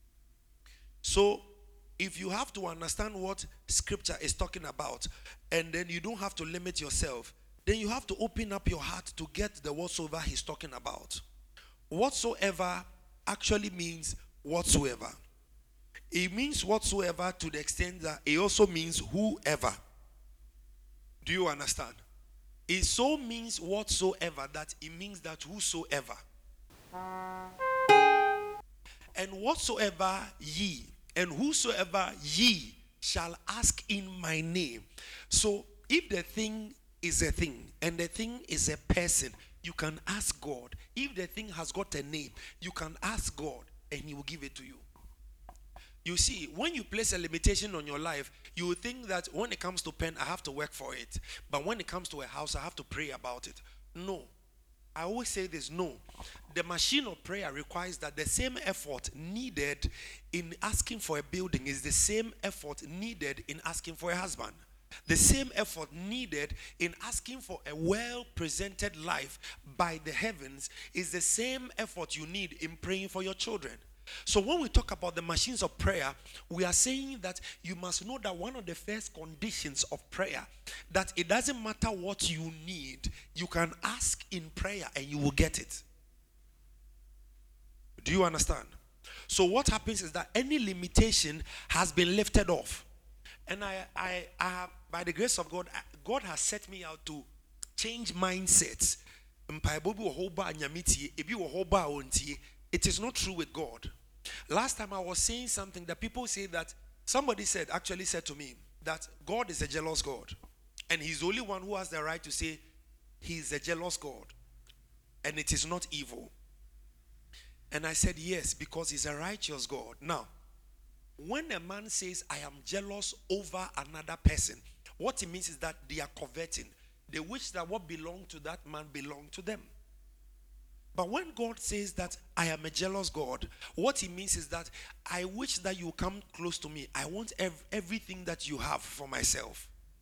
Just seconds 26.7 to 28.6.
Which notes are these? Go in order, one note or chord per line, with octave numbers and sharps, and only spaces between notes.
F#3
C5
G#4 G5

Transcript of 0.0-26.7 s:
So, if you have to understand what scripture is talking about, and then you don't have to limit yourself, then you have to open up your heart to get the whatsoever he's talking about. Whatsoever actually means whatsoever. It means whatsoever to the extent that it also means whoever. Do you understand? It so means whatsoever that it means that whosoever.